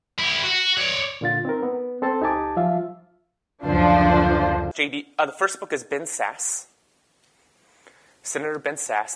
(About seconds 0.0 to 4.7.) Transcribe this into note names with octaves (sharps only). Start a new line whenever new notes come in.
E4 G4
F#4
C#5 D5
A#2 D3 F4 A6
C4 D#4 A#4
B3
C4 A4 C5 A5
C#2 D#4 G4 G#5 A5 D6
F3 F#3 F4 E5 F5
F#1 D2 F3 D4 C5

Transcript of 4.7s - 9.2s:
J.D. Uh, the first book is Ben Sasse, Senator Ben Sasse,